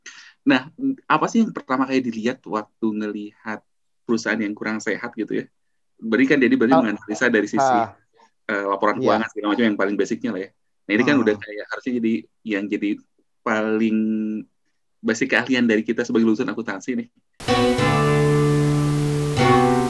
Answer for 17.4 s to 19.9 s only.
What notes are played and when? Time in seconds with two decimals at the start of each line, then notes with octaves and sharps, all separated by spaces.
17.48 B3 C4 F#4
17.78 D2 D3
19.37 C3 B3 F#4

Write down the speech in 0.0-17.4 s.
Nah, apa sih yang pertama kali dilihat waktu ngelihat perusahaan yang kurang sehat gitu ya? Berarti kan jadi berarti Oh. menganalisa dari sisi Ah, eh, laporan Iya. keuangan segala macam yang paling basicnya lah ya. Nah ini kan Hmm. udah kayak harusnya jadi yang jadi paling basic keahlian dari kita sebagai lulusan akuntansi nih.